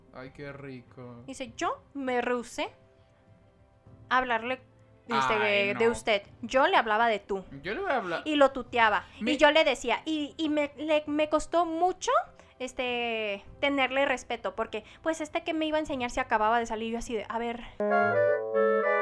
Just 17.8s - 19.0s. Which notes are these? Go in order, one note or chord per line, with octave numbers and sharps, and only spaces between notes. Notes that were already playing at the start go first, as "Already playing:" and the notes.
Already playing: G#3
C#5 F5
A2
B4 D5
A2
G#3 A4 C#5
G#3 B4 D5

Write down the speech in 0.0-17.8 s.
ay, qué rico. Dice, yo me rehusé a hablarle este, Ay, de no. usted. Yo le hablaba de tú. Yo le voy a hablar. Y lo tuteaba. Y yo le decía, y, y me, le- me costó mucho este tenerle respeto, porque pues este que me iba a enseñar se acababa de salir yo así de, a ver,